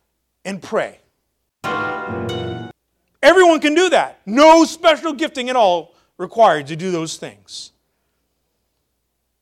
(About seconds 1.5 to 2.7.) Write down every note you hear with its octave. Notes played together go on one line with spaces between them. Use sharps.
G3 D#4 F4 F#4 B4
F#2 A#2 E3
F#5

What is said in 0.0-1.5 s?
and pray.